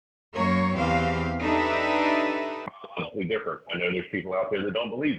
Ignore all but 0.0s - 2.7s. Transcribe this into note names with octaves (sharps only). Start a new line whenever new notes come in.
F#2 A#3 A#4 C#5
E2 C4 G4 F5
D4 D#4 G4 A4 B4 E5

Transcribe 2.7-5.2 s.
biologically different. I know there's people out there that don't believe